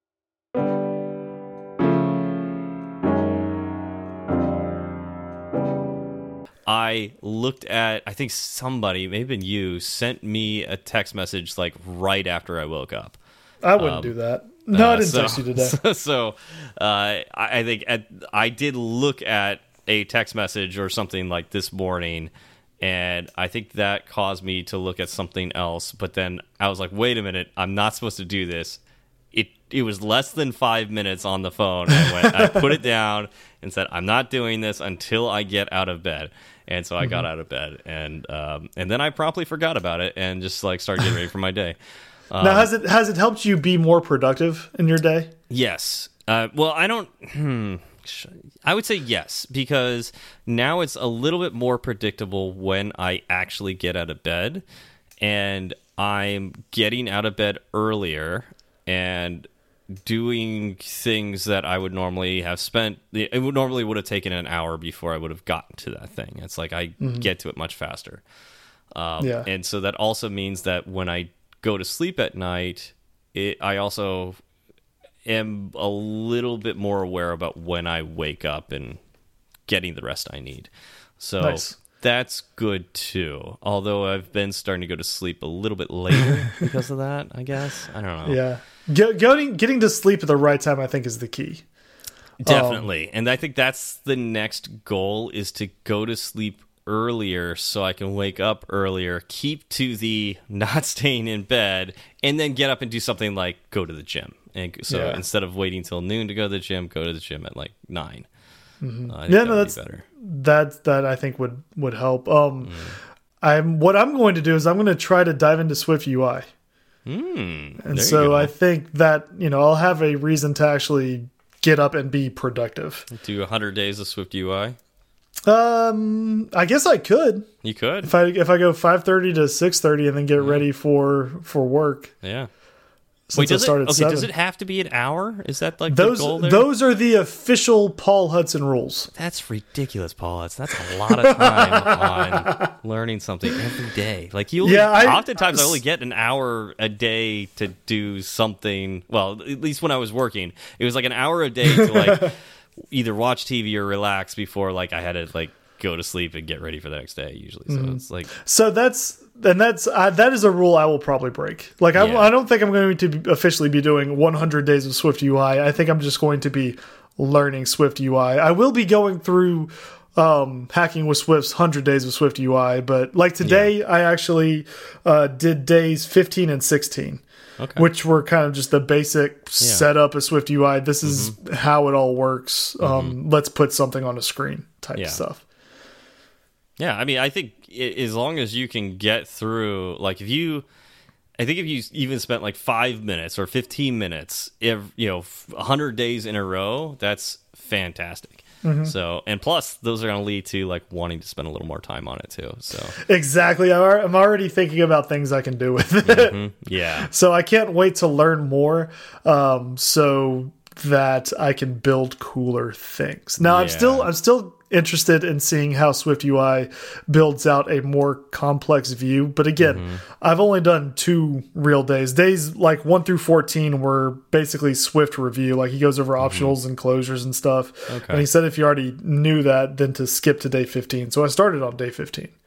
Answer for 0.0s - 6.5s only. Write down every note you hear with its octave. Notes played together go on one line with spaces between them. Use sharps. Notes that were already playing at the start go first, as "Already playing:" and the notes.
D3 G3 B3
C#3 F3 A3
F#2 D#3 G#3 C#4
F2 D3 G3 C4 F4
C#3 E3 G3 B3